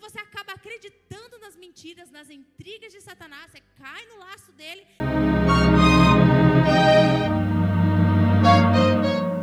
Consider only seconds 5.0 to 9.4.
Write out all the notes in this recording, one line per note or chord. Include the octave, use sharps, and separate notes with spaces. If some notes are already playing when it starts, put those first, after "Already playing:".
Already playing: C#2 C3 F3 G#3 D#4
C#6 F6
C6 D#6
D#5 G5
G2 F3 A#3 D#4
C#5 F5
C5 D#5
C#5